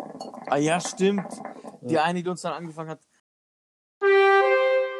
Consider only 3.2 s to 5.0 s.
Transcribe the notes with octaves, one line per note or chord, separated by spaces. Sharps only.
G4
C5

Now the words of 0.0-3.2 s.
Ah ja, stimmt. Die eine, die uns dann angefangen hat,